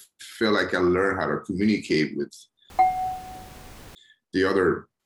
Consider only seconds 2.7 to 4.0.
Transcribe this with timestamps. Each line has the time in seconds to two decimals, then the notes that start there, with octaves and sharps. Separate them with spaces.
2.79 F#5